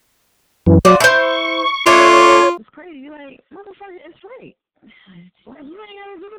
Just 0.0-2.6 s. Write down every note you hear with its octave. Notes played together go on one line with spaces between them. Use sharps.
F#2 E3
F#3 F4 F#4 D5
E4 C5 C#6
A3 C#4 D4 F4 C#5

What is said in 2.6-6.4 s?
It's crazy. You're like, motherfucker, it's free. Like, you ain't gotta do